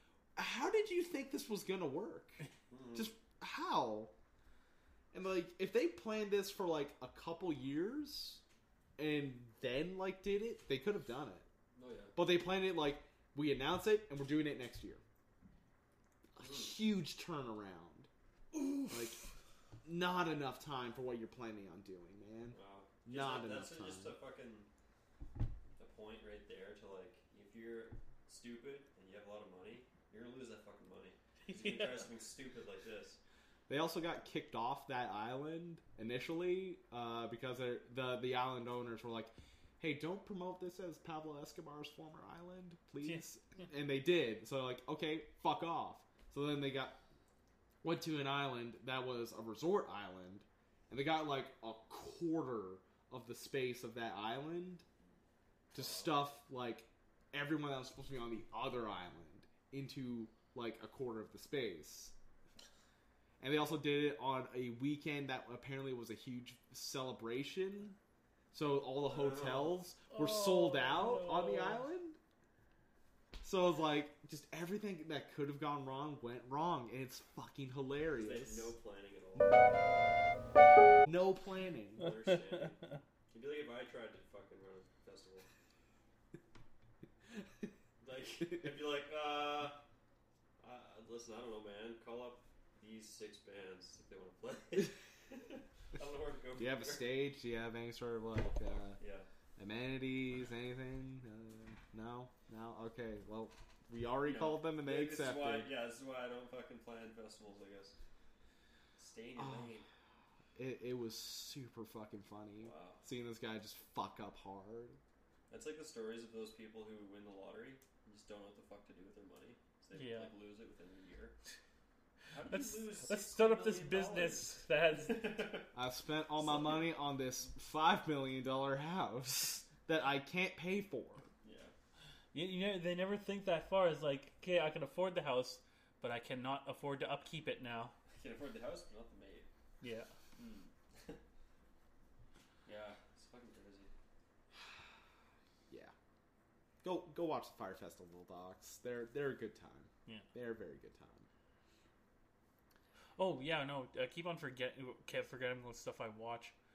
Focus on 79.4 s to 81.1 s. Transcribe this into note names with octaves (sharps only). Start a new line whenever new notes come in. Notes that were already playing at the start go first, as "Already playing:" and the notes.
Already playing: B4 D5
D#5 F#5
F5
D5 F#5
G#4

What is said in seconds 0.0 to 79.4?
how did you think this was gonna work? Just how? And like, if they planned this for like a couple years and then like did it, they could have done it. Oh yeah. But they planned it like we announce it and we're doing it next year. A hmm. huge turnaround. Like not enough time for what you're planning on doing, man. Wow. Not enough That's just a fucking a point right there to like, if you're stupid and you have a lot of money, you're gonna lose that fucking money. You're gonna try something stupid like this. They also got kicked off that island initially uh, because the the island owners were like, "Hey, don't promote this as Pablo Escobar's former island, please." and they did. So like, okay, fuck off. So then they got went to an island that was a resort island, and they got like a quarter of the space of that island to stuff like everyone that was supposed to be on the other island into like a quarter of the space. And they also did it on a weekend that apparently was a huge celebration. So all the hotels were sold Oh, out on the island. So it's like just everything that could have gone wrong went wrong, and it's fucking hilarious. They had no planning at all.